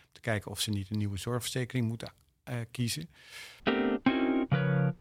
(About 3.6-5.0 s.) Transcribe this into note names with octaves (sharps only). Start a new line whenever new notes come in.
A3 B3 C4 D4 G4 A#4
C4 C#4 D#4 E4 F#4 A#4
C#3 F3 A#4 B4 C#5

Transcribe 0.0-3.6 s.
Te kijken of ze niet een nieuwe zorgverzekering moeten kiezen.